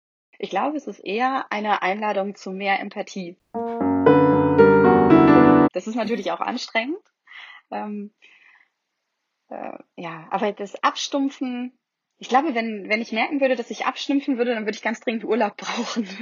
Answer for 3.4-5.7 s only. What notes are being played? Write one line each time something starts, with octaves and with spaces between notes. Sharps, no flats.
A#3
F#2
D3 B4
F#2
G3 A#4
E2 F#4
D3 E4
D4
B3
D4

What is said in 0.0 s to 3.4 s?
Ich glaube, es ist eher eine Einladung zu mehr Empathie.